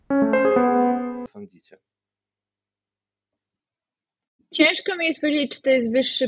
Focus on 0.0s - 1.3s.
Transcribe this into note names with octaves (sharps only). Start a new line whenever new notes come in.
C#4
A3
C5
G#4
B3